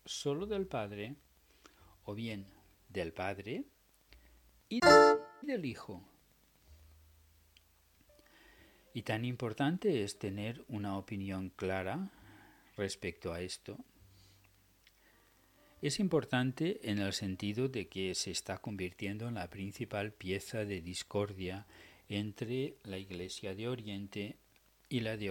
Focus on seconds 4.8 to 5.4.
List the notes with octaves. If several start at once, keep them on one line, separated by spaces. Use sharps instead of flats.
D4 F4 A4